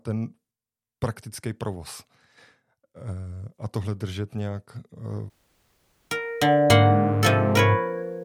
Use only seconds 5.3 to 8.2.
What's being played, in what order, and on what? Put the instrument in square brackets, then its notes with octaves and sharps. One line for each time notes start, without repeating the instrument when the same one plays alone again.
[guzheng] A#4
D3
[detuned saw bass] G#2 [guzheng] A#3 F#5 C6
[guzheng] C3 F3 A4
A#4 B4 C#5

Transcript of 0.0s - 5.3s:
ten praktický provoz. Eh, a tohle držet nějak eh,